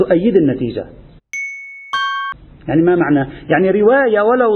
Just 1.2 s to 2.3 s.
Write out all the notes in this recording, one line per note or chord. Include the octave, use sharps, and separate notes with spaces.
C#7
C#6 G6